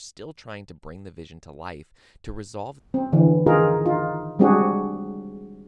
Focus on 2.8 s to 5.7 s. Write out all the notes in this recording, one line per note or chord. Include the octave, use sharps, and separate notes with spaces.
C4
D3 E3
D#3 D#4 F4 G#4 A#4
D#4 F4
G3 G#3 C4 D4 F#4 G#4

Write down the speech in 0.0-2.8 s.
still trying to bring the vision to life to resolve